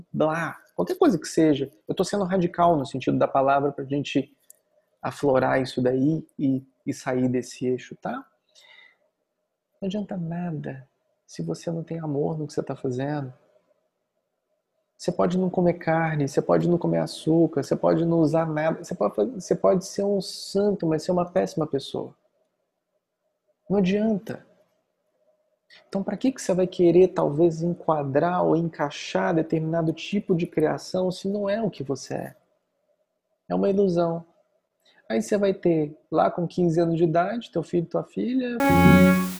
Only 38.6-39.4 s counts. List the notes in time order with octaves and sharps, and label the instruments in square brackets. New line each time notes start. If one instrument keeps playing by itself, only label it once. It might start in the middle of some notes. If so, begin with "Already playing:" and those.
Already playing: [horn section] C#4
[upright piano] F2
F#3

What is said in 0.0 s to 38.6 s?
blá, qualquer coisa que seja. Eu estou sendo radical no sentido da palavra para a gente aflorar isso daí e, e sair desse eixo, tá? Não adianta nada se você não tem amor no que você está fazendo. Você pode não comer carne, você pode não comer açúcar, você pode não usar nada, você pode, você pode ser um santo, mas ser uma péssima pessoa. Não adianta. Então, para que, que você vai querer talvez enquadrar ou encaixar determinado tipo de criação se não é o que você é? É uma ilusão. Aí você vai ter lá com 15 anos de idade, teu filho, tua filha,